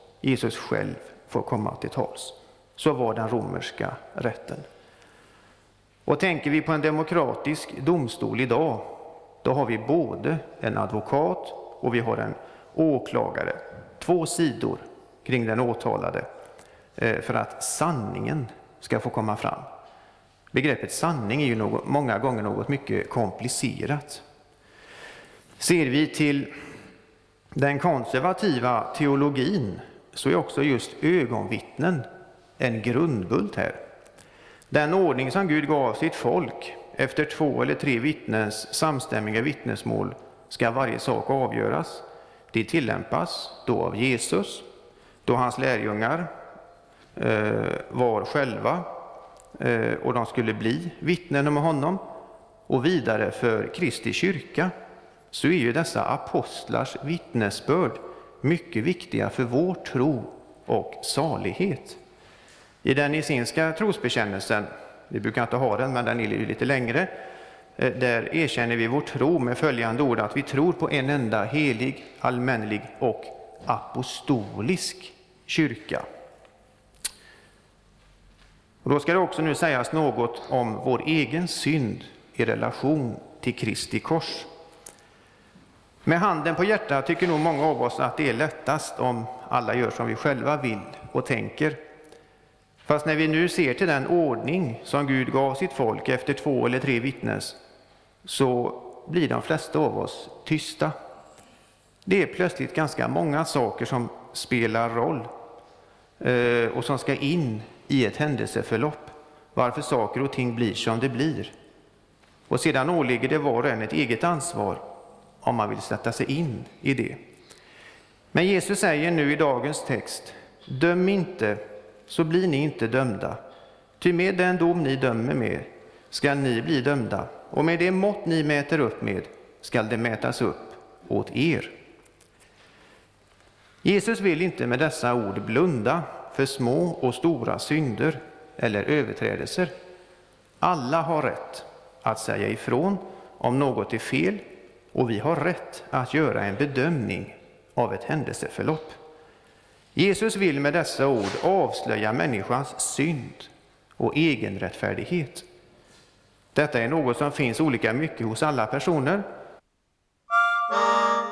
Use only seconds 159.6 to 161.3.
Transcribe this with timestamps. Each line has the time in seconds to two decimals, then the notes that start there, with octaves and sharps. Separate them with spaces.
160.31 F5 D6
160.71 G#3 A#3 D5